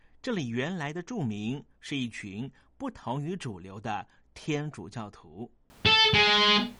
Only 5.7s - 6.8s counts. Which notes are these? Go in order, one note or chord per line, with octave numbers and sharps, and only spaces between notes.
A4
G#3